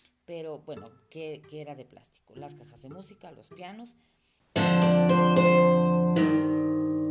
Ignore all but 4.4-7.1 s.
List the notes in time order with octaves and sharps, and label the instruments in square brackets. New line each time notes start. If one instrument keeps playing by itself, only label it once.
[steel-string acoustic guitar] F2 D3 F3 C5
D5
C5
C5
G2 D#3